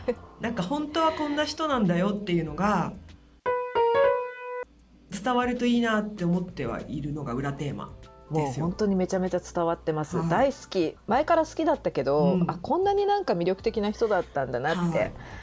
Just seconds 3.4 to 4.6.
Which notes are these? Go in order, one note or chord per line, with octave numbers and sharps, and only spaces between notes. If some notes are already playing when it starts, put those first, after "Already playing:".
B4
A#4
C#5
B4